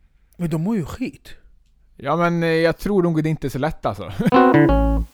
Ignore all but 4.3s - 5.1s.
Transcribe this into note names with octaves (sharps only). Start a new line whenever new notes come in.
B3 C4 F#4
D3 E4
A1 C#4